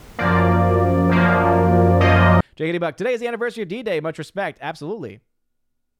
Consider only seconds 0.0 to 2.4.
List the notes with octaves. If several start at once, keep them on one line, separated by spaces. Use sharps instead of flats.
F#2 F3 A#3 D5
F#2 F3 A#3
F#2 F3 A#3 D#5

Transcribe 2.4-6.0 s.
JKD Buck, today is the anniversary of D Day. Much respect. Absolutely.